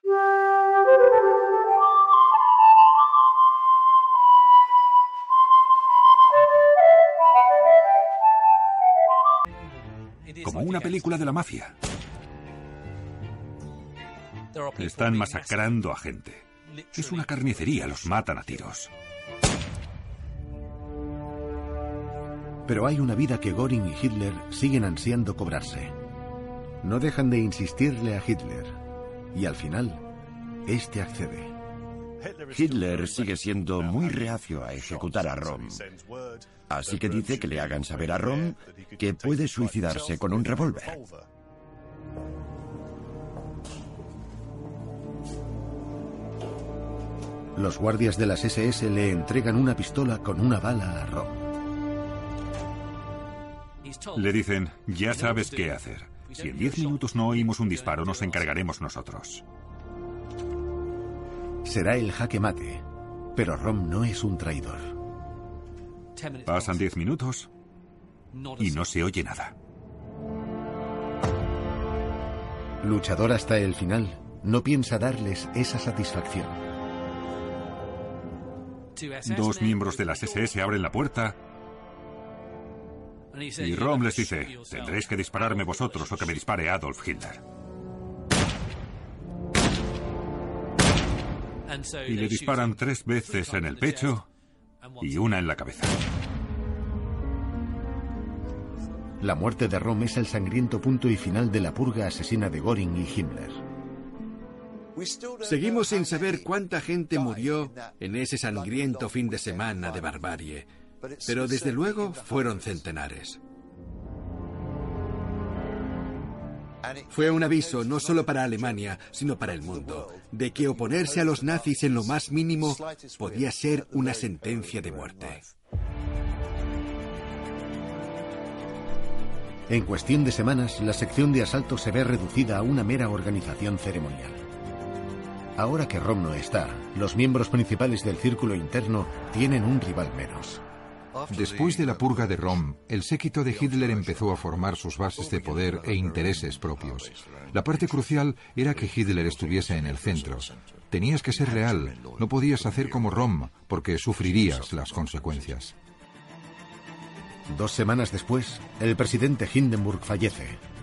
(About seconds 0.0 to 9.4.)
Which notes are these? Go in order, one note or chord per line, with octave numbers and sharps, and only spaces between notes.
G4
C5
B4
A4
G4
G4
A4
G5
D6
D6
C6
A5
B5
A5
C6
D6
C6
C6
B5
C6
C6
C6
B5
C6
C6
D5
D5
F#5
E5
B5
F#5
D5
E5
G5
A5
G5
G5
F#5
E5
C6
D6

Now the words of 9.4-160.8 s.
Como una película de la mafia. Están masacrando a gente. Es una carnicería, los matan a tiros. Pero hay una vida que Göring y Hitler siguen ansiando cobrarse. No dejan de insistirle a Hitler. Y al final, este accede. Hitler sigue siendo muy reacio a ejecutar a Rom. Así que dice que le hagan saber a Rom que puede suicidarse con un revólver. Los guardias de las SS le entregan una pistola con una bala a Rom. Le dicen, ya sabes qué hacer. Si en diez minutos no oímos un disparo, nos encargaremos nosotros. Será el jaque mate, pero Rom no es un traidor. Pasan diez minutos y no se oye nada. Luchador hasta el final, no piensa darles esa satisfacción. Dos miembros de las SS abren la puerta y Rom les dice, tendréis que dispararme vosotros o que me dispare Adolf Hitler. Y le disparan tres veces en el pecho y una en la cabeza. La muerte de Rom es el sangriento punto y final de la purga asesina de Göring y Himmler. Seguimos sin saber cuánta gente murió en ese sangriento fin de semana de barbarie, pero desde luego fueron centenares. Fue un aviso no solo para Alemania, sino para el mundo, de que oponerse a los nazis en lo más mínimo podía ser una sentencia de muerte. En cuestión de semanas, la sección de asalto se ve reducida a una mera organización ceremonial. Ahora que Rom no está, los miembros principales del círculo interno tienen un rival menos. Después de la purga de Rom, el séquito de Hitler empezó a formar sus bases de poder e intereses propios. La parte crucial era que Hitler estuviese en el centro. Tenías que ser real, no podías hacer como Rom, porque sufrirías las consecuencias. Dos semanas después, el presidente Hindenburg fallece